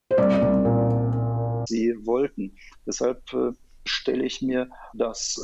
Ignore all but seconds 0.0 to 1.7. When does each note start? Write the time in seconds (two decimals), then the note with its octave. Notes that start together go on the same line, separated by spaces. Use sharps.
0.11 C5
0.18 C2 D5
0.34 D5
0.42 C2
0.65 A#2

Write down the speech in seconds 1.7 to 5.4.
sie wollten. Deshalb äh, stelle ich mir das